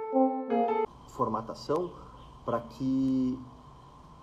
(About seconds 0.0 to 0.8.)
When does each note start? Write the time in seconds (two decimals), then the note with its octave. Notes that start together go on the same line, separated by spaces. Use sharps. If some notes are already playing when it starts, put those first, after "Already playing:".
Already playing: A4
0.14 C4
0.50 A#3 G#4
0.68 A4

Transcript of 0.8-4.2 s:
formatação para que